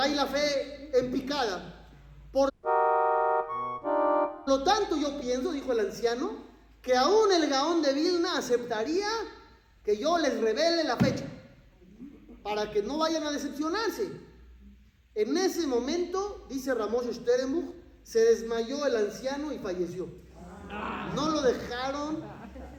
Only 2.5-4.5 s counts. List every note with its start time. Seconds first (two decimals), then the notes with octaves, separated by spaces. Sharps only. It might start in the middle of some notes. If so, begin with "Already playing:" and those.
2.65 F#4 G4 A#4 D#5
3.49 B2 C#6
3.84 D4 D#4 F4 G4 D5